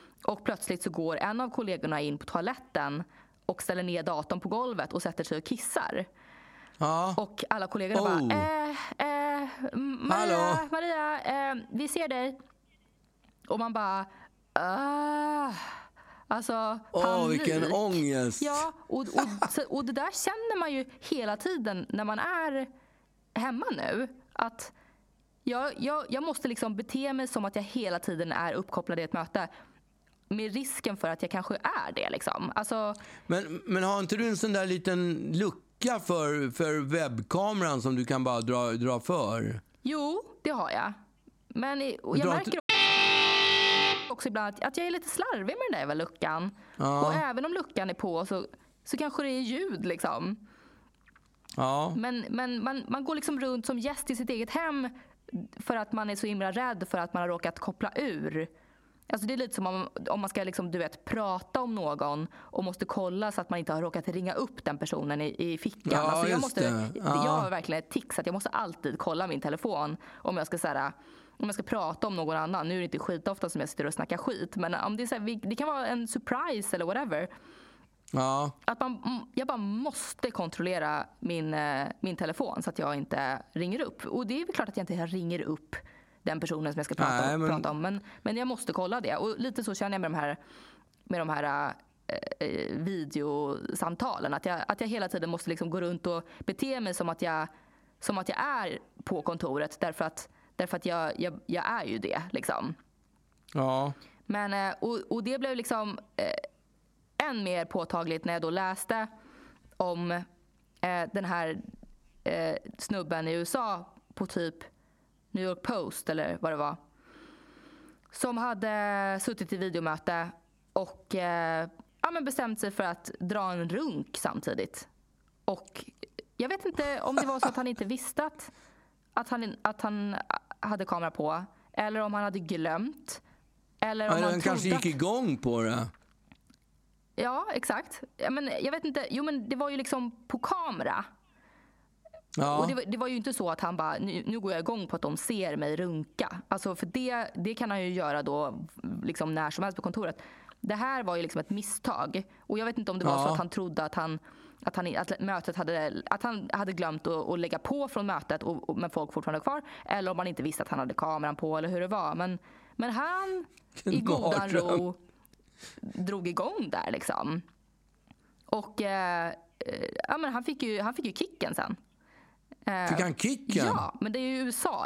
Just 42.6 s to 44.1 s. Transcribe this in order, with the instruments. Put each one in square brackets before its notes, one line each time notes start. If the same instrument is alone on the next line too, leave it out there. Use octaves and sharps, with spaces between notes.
[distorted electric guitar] G4 A4